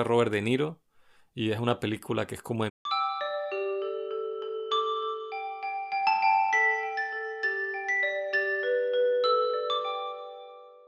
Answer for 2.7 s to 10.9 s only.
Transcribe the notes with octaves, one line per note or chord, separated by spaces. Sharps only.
D6
G5 E6
D5
G4
A4
A4
A4
A4 D6
A4
G5
G5
G5
A5
G5
A4 B6
G5
A6
A4
G4 A6
G5
B6
D5
G4 A6
B4
B4
A4 E6
D5
D6
G5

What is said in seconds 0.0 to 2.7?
Robert De Niro y es una película que es como de